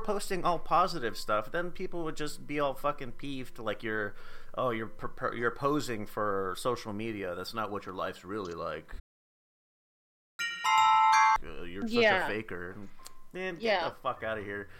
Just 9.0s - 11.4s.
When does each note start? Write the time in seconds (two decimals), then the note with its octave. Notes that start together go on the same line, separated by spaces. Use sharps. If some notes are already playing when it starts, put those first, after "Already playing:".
10.39 F6 A#6 D7 F7 F#7
10.64 A5 B5 C6 E6 C7 F7
10.78 A5 E6 F7
11.12 C#6 D#6 G6 G#6 C7 D7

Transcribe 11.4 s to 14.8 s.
Uh, you're such Yeah. a faker. Man, get Yeah. the fuck out of here.